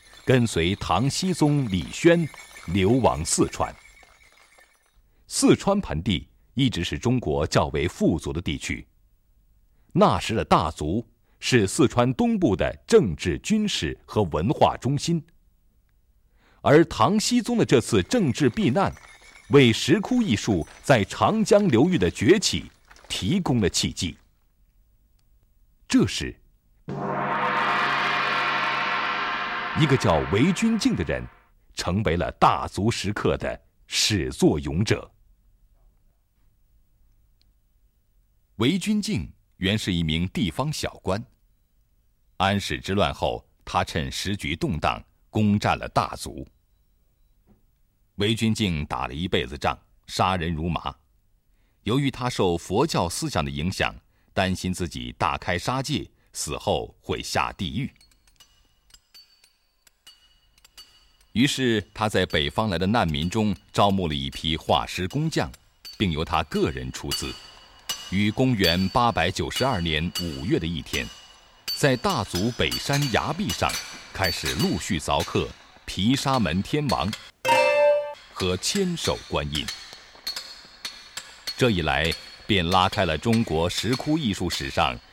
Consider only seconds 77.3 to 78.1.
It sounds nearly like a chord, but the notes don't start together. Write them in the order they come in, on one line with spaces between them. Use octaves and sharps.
C5 A#5 D5 A5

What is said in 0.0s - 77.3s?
跟随唐僖宗李轩流亡四川。四川盆地一直是中国较为富足的地区。那时的大足是四川东部的政治、军事和文化中心。而唐僖宗的这次政治避难，为石窟艺术在长江流域的崛起提供了契机。这时。一个叫韦君敬的人，成为了大足石刻的始作俑者。韦君敬原是一名地方小官。安史之乱后，他趁时局动荡，攻占了大足。韦君敬打了一辈子仗，杀人如麻，由于他受佛教思想的影响，担心自己大开杀戒，死后会下地狱。于是他在北方来的难民中招募了一批画师工匠，并由他个人出资。于公元八百九十二年五月的一天，在大足北山崖壁上，开始陆续凿刻毗沙门天王